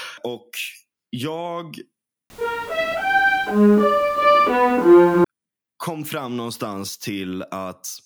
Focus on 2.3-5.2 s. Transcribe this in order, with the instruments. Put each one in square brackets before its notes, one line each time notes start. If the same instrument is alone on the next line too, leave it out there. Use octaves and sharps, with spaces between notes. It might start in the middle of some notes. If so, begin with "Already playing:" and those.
[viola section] A#4
E5
G5
G#3
D5
D5
B3
F3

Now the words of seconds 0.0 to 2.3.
Och jag